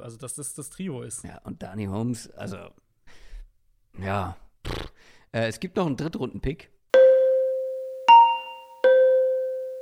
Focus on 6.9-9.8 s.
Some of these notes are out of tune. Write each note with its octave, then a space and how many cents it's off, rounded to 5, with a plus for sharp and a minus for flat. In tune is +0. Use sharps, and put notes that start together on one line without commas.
C5 +0
A#5 -5
C5 -15